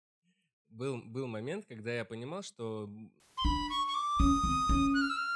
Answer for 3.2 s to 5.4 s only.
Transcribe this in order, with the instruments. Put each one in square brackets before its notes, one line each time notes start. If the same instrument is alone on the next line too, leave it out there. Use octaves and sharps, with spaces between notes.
[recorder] C6
[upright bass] D4 [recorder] B5
[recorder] C#6
C#6
D6
[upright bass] C#4 [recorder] D#6
[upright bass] C4
C#4
[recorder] F#6
F6
E6
F6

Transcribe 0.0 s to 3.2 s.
был, был момент, когда я понимал, что